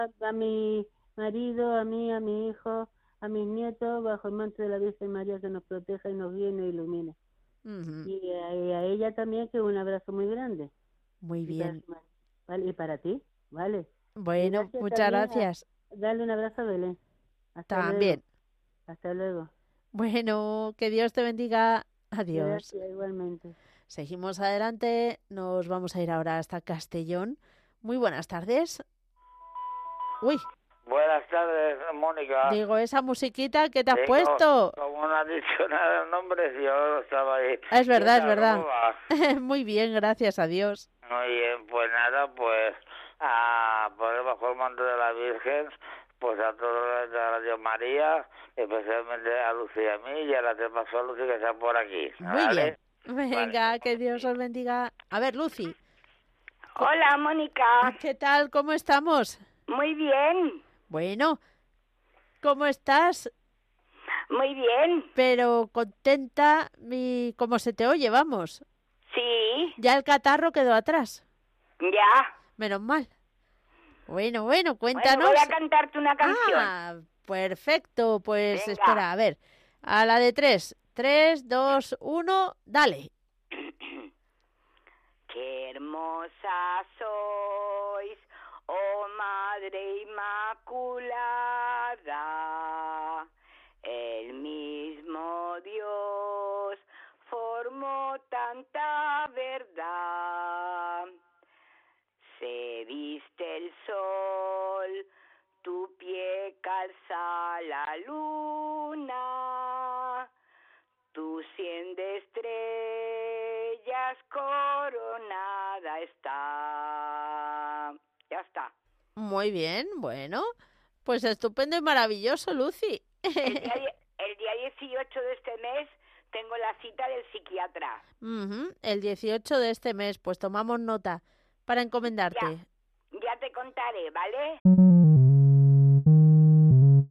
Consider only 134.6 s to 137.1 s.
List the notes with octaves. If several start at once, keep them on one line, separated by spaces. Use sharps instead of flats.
F#3
F#3
F3
D#3
C3
C#3
D#3
C3
C#3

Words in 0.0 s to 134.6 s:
a, mi marido, a mí, a mi hijo, a mis nietos, bajo el manto de la Virgen María que nos proteja y nos guíe y ilumine. y, a, ella también, que un abrazo muy grande. Muy bien. vale, y para ti, vale. Bueno, muchas gracias. dale un abrazo a Belén. Hasta también. Hasta luego. Bueno, que Dios te bendiga. Adiós. Gracias, igualmente. Seguimos adelante. Nos vamos a ir ahora hasta Castellón. Muy buenas tardes. Uy. Buenas tardes, Mónica. Digo, esa musiquita que te has puesto. Como no has dicho nada de nombres, yo estaba ahí. Es verdad, es verdad. Muy bien, gracias a Dios. Muy bien, pues nada, pues a poner bajo el manto de la Virgen, pues a todos de Radio María, especialmente a Lucy y a mí, y a Lucy que está por aquí. Muy bien. Venga, que Dios os bendiga. A ver, Lucy. Hola, Mónica. ¿Qué tal? ¿Cómo estamos? Muy bien. Bueno, ¿cómo estás? Muy bien. Pero contenta, mi... ¿cómo se te oye? Vamos. Sí. Ya el catarro quedó atrás. Ya. Menos mal. Bueno, bueno, cuéntanos. voy a cantarte una canción. Ah, perfecto. Pues espera, a ver. A la de tres. Tres, dos, uno, dale. Qué hermosa sois, oh Madre Inmaculada. Tanta verdad se viste el sol, tu pie calza la luna, tu cien de estrellas coronada está. Ya está. Muy bien, bueno, pues estupendo y maravilloso, Lucy. El día, el día 18 de este mes tengo la cita del psiquiatra. El 18 de este mes, pues tomamos nota para encomendarte. Ya, te contaré, ¿vale?